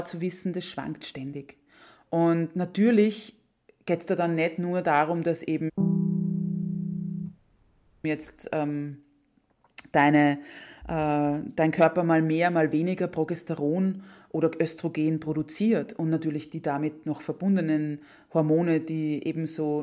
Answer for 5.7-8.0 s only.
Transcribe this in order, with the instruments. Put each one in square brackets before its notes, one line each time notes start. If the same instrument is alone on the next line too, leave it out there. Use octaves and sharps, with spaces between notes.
[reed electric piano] E3 G3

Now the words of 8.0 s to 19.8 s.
jetzt ähm, deine, dein Körper mal mehr, mal weniger Progesteron oder Östrogen produziert und natürlich die damit noch verbundenen Hormone, die ebenso